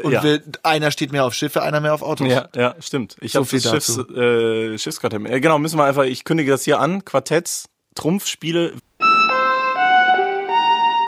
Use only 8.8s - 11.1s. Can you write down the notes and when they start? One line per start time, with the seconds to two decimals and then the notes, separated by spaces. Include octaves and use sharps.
9.02 E6
9.32 C5
9.78 F#5
10.17 G4
10.51 A#5